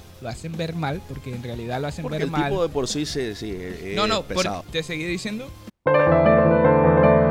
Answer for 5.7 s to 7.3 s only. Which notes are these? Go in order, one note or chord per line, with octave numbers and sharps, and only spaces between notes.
D3 C5
D5
C5
E2
E5
A3 D5
C5
E2
B4
D3 C5
E2
C5
A3 D5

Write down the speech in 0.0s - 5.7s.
lo hacen ver mal, porque en realidad lo hacen Porque ver el mal. tipo de por sí se, sí, es No, no, por- te seguí diciendo